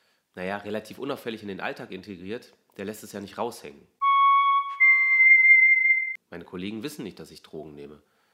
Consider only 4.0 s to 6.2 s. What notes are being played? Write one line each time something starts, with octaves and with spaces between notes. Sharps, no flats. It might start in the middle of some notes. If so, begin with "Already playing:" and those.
C#6
C7